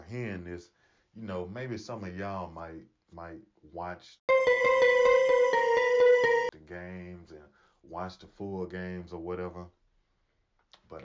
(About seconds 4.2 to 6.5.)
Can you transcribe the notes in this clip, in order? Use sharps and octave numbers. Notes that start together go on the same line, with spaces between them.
C5
B4
C5
B4
C5
B4
A#4
B4
B4
A#4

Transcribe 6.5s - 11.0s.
the games and watch the full games or whatever. But